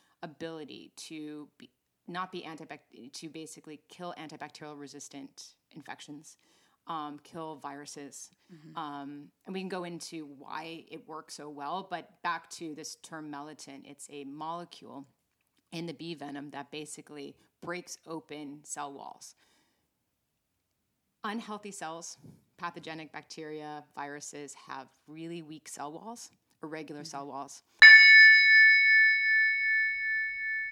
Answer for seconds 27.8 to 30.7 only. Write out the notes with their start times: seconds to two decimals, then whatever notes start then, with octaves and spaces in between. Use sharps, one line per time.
27.82 A6 C#7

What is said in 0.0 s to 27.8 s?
ability to be, not be antibac- to basically kill antibacterial resistant infections. Um, kill viruses. Um, and we can go into why it works so well, but back to this term melittin, it's a molecule in the bee venom that basically breaks open cell walls. Unhealthy cells, pathogenic bacteria, viruses have really weak cell walls, irregular cell walls.